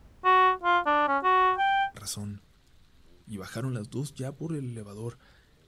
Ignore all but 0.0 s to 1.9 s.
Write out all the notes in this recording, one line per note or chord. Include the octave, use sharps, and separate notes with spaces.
F#4
F4
D4
C#4
F#4
G5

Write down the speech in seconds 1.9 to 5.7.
razón, y bajaron las dos ya por el elevador